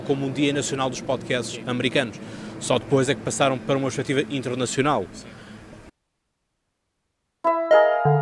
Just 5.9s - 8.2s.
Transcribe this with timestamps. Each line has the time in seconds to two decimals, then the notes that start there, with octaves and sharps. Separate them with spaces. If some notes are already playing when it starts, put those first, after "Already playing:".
7.44 E4 E5
7.71 G#4 A#4 D#5 F5
8.05 D3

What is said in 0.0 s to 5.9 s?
como um Dia Nacional dos Podcasts americanos. Só depois é que passaram para uma perspectiva internacional.